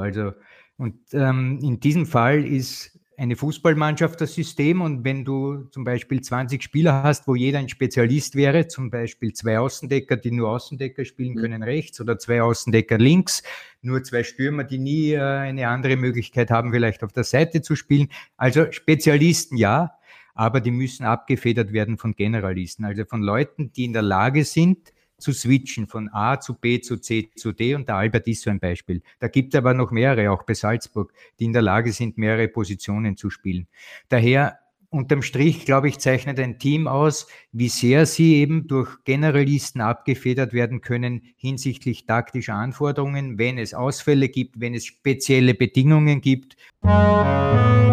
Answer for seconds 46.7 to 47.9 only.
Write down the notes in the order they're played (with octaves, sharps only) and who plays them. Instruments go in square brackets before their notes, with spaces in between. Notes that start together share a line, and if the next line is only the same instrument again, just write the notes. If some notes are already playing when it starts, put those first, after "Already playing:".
[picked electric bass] F#2 [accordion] G#3
[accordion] C#3
[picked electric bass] A2 [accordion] B3